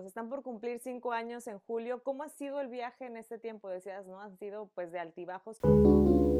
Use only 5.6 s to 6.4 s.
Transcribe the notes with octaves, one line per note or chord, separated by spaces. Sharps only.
D2 D3 G#3 G#4 B4
D4 F#4
C#4 F4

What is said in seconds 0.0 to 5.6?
Están por cumplir cinco años en julio. ¿Cómo ha sido el viaje en este tiempo? Decías, ¿no? Han sido pues de altibajos.